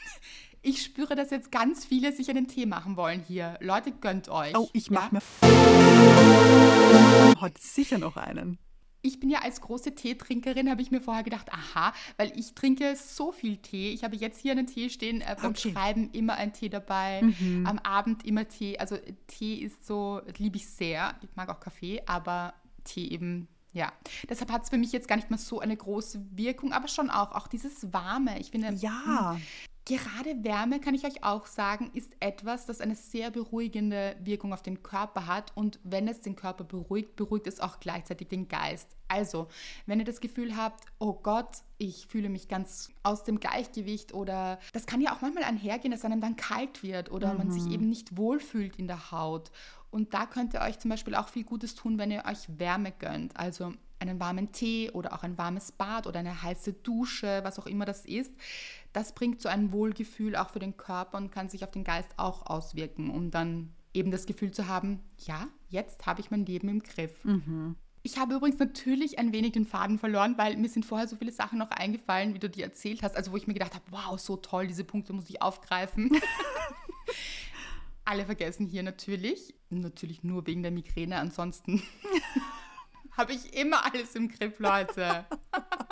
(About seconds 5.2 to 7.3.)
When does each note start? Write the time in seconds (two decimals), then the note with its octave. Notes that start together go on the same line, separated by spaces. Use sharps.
5.42 F2 C3 F3 A#3 A4
5.80 A#4
6.17 A2 A3 C4 A#4
6.89 A#2 A3 C4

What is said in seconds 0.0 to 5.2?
Ich spüre, dass jetzt ganz viele sich einen Tee machen wollen hier. Leute, gönnt euch. Oh, ich mache ja?